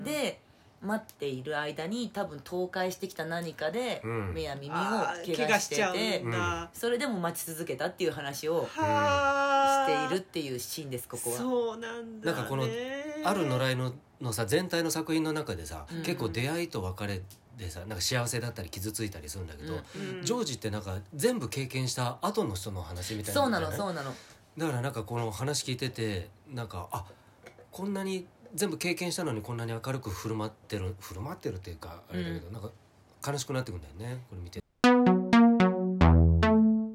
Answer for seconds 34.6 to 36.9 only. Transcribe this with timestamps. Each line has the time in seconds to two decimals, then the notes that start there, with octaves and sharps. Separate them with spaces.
34.84 B3
35.06 F#3
35.33 A#3
35.60 F#3
36.01 E2
36.43 A3